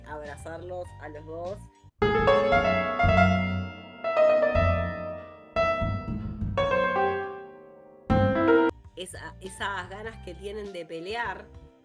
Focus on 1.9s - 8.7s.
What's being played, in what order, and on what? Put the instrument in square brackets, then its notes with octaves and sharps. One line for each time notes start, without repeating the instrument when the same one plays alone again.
[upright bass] A2 [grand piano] G#4
[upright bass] G#2 [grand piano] A4
[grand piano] C#5
[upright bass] F#2 [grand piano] F5
[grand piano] E5
F5
[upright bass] F#2
[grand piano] E5
F5
E5
D#5
D#5
D5
[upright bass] F2 [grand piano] E5
[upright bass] F2 [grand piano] E5
[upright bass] G2
G#2
G#2
G2
[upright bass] F#2 [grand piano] C#5
[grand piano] C5
C5
G4
[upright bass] G2 [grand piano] C4
[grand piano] E4
A#4